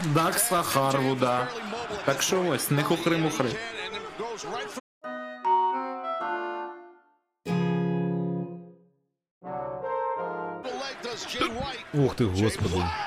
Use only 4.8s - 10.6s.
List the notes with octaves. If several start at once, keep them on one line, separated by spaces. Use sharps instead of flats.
B3 D#5
F#4 A#5
C4 F#5
E5
A3 D4 F4 A5
C#3 F3 F#3 G#4 B4
C2 D3 F#3
A4 A#4 C5
G#2 F3 G#3 A4 A#4